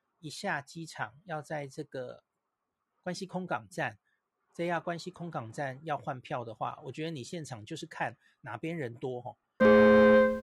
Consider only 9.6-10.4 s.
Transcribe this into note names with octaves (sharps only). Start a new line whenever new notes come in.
A3 G#4 C5